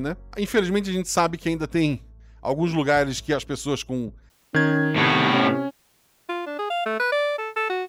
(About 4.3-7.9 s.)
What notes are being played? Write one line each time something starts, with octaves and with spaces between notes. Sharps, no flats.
D#3 C#4 G#6
A2 C3 B3
C#4
F4
D4
G#4
F5
A3
B4
D5
A4
A4
F#4